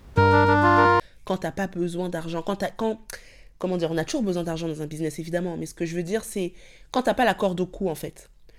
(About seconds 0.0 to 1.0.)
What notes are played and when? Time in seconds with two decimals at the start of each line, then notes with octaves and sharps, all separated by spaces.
0.17 G2 A#4
0.32 D4
0.48 D4
0.63 F4
0.77 A#4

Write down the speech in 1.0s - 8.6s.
quand tu n'as pas besoin d'argent. Quand, quand, comment dire, on a toujours besoin d'argent dans un business, évidemment, mais ce que je veux dire, c'est quand tu n'as pas la corde au cou, en fait.